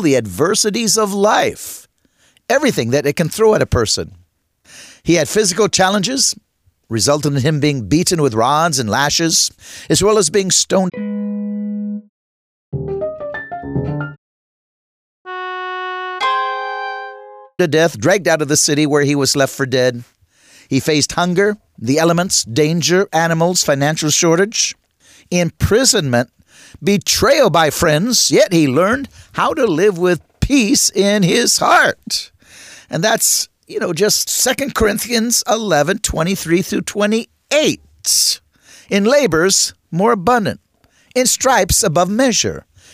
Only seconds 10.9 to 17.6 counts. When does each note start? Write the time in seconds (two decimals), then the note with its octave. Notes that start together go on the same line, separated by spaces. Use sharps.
10.94 G#3 B4
12.73 D#1
12.88 G4
13.01 D#5
13.20 D5
13.34 A6
13.52 F5
13.63 C#2
13.75 E1
13.88 D3
14.01 F6
15.27 F#4
16.21 G#4 C5 G5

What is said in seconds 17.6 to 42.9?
to death, dragged out of the city where he was left for dead. He faced hunger, the elements, danger, animals, financial shortage, imprisonment, betrayal by friends, yet he learned how to live with peace in his heart. And that's, you know, just Second Corinthians 11 23 through 28. In labors, more abundant. In stripes, above measure.